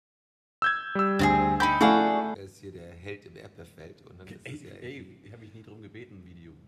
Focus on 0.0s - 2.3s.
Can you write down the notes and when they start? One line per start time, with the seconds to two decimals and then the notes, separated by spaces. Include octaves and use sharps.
0.62 E6 G6 G#6
0.95 G3 E6
1.19 D2 C4 F4 G#4
1.60 D#4 G4 B5 G6
1.81 A3 E4 F#4 G#4 D5 F5